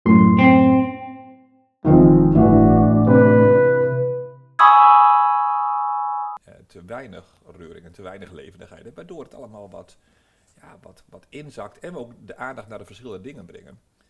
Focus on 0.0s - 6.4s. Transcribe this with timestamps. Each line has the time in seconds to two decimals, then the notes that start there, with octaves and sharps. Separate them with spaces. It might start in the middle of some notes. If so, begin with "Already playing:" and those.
0.06 F#2 A2 C6
0.39 C4
1.85 E1 D#3 F3 G#3 C4
2.35 G1 A2 E3 D4 F#4
3.07 C3 B4
4.59 G#5 B5 C#6 D#6 E6 G#6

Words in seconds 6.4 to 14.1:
Eh, te weinig reuring en te weinig levendigheid. Waardoor het allemaal wat, ja, wat, wat inzakt en we ook de aandacht naar de verschillende dingen brengen.